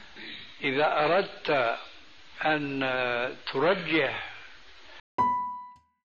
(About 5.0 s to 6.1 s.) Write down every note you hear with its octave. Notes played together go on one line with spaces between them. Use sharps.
B5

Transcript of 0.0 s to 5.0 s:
إذا أردت أن ترجح